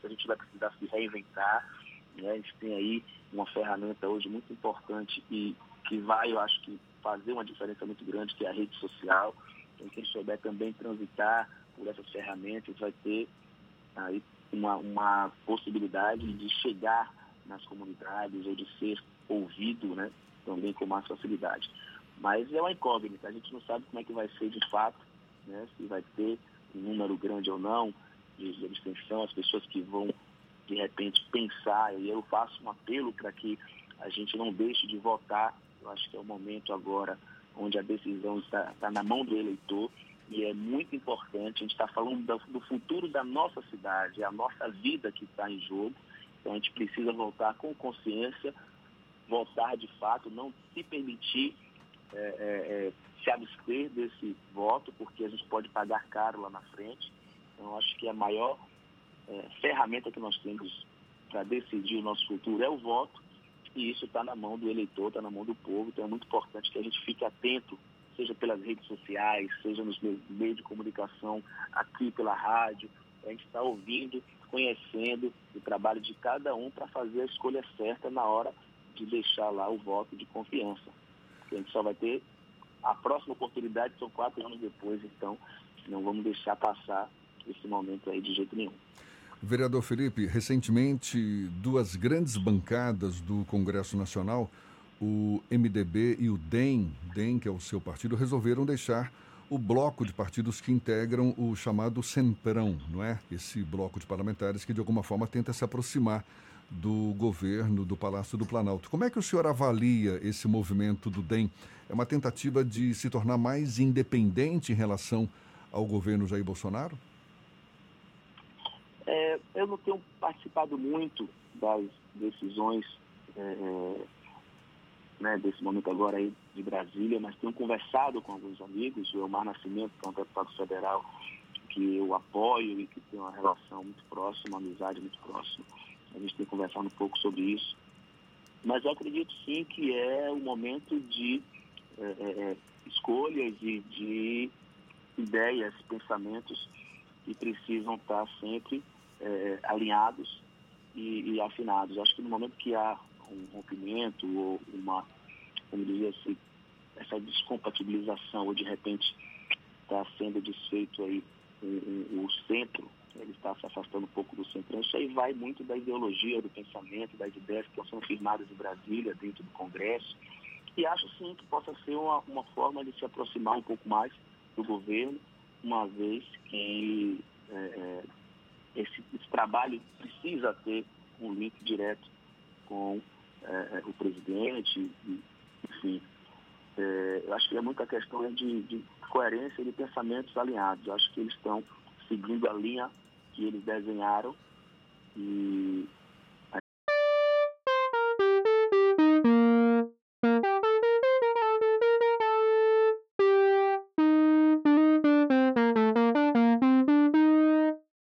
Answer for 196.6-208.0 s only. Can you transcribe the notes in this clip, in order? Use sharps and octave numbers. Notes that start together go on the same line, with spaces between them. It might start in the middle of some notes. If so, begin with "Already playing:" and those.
D5
C5
A#4
G4
A4
G4
D#4
A#3
A#3
G4
A4
A#4
C5
A#4
A#4
A4
A4
A#4
A#4
A4
G4
D#4
D4
D#4
D4
C4
A#3
A3
A#3
D4
A#3
C4
D4
D#4